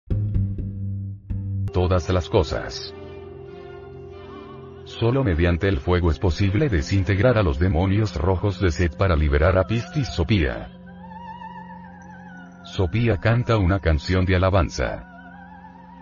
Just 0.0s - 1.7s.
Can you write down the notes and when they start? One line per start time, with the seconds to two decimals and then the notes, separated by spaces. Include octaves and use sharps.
0.10 G#2
0.34 G2
0.58 G2
1.30 G2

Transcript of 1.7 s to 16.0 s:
todas las cosas. Solo mediante el fuego es posible desintegrar a los demonios rojos de Set para liberar a Pistis Sopía. Sopía canta una canción de alabanza.